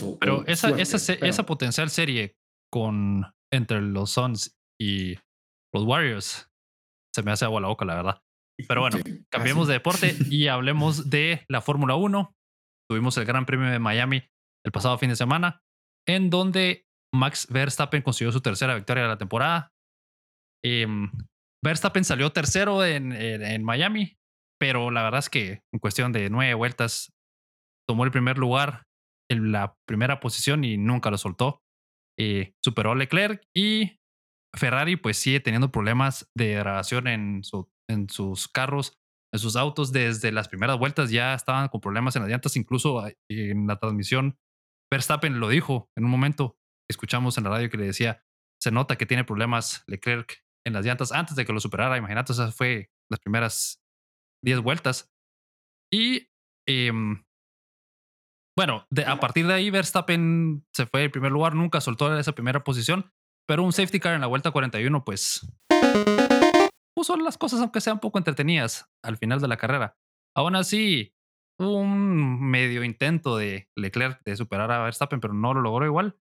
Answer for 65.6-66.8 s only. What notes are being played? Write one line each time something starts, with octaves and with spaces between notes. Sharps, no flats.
D#4 F4
B3 C#4
G#3
G#3
B3 C#4
B3 C#4
D#4 F4
D#4 F4
G4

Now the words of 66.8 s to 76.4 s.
puso las cosas aunque sean poco entretenidas al final de la carrera. Aún así, un medio intento de Leclerc de superar a Verstappen, pero no lo logró igual.